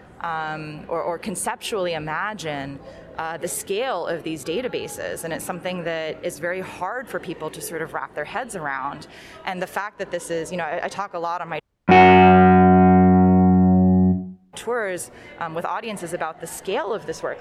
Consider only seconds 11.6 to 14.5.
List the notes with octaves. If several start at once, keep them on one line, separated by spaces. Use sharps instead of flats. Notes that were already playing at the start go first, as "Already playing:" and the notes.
F#2 F#4